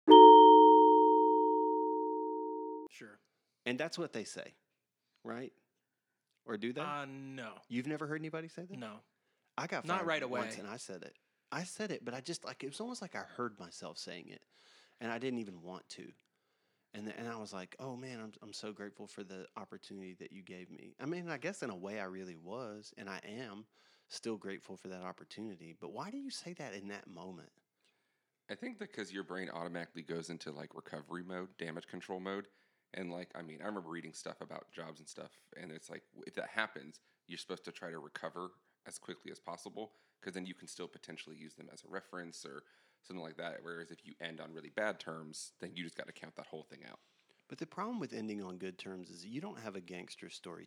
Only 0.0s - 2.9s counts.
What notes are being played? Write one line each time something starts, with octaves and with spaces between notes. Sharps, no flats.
D#4 F#4 A4 A#5 G7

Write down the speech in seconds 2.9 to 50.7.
Sure. And that's what they say, right? Or do they? Uh, no, You've never heard anybody say that? no. I got Not fired right once away. and I said it. I said it, but I just like it was almost like I heard myself saying it, and I didn't even want to. And and I was like, oh man, I'm I'm so grateful for the opportunity that you gave me. I mean, I guess in a way I really was, and I am still grateful for that opportunity. But why do you say that in that moment? I think because your brain automatically goes into like recovery mode, damage control mode. And like, I mean, I remember reading stuff about jobs and stuff. And it's like, if that happens, you're supposed to try to recover as quickly as possible because then you can still potentially use them as a reference or something like that. Whereas if you end on really bad terms, then you just got to count that whole thing out. But the problem with ending on good terms is you don't have a gangster story